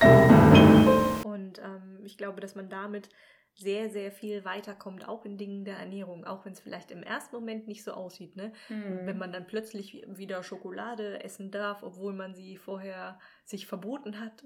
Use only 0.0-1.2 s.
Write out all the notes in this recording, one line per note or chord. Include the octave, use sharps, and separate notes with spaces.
E1 C2 G3 D4 E5 A#6
D#1 D2 G2
G#1 D2 G2 A3 D#7 G7
C5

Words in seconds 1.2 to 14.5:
Und ähm, ich glaube, dass man damit sehr, sehr viel weiterkommt, auch in Dingen der Ernährung, auch wenn es vielleicht im ersten Moment nicht so aussieht. Ne? Mhm. Wenn man dann plötzlich wieder Schokolade essen darf, obwohl man sie vorher sich verboten hat